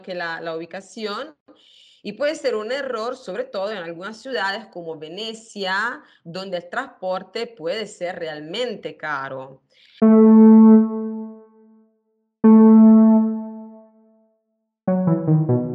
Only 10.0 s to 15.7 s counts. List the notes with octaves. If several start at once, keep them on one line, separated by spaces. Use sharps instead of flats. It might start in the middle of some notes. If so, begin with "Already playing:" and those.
A3
A3
F#3
E3
D#3
B2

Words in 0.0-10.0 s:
que la, la ubicación. Y puede ser un error, sobre todo en algunas ciudades como Venecia, donde el transporte puede ser realmente caro.